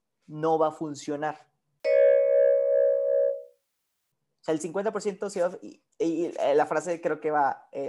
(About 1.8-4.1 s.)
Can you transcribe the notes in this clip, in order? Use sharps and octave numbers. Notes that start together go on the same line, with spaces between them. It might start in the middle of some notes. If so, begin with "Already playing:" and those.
B4 C#5 D#5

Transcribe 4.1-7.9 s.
O sea, el 50% sí va a- y, y la frase creo que va, eh,